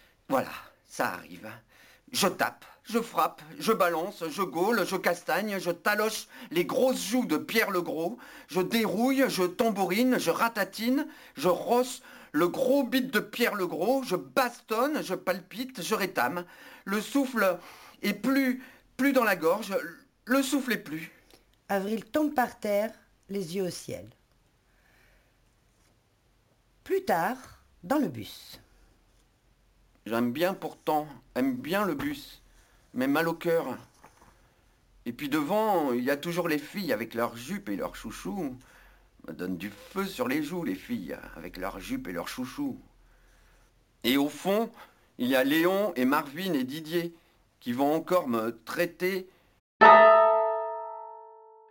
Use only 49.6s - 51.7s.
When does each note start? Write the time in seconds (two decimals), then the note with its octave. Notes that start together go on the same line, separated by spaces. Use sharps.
49.81 A4 E5 A#5 D#6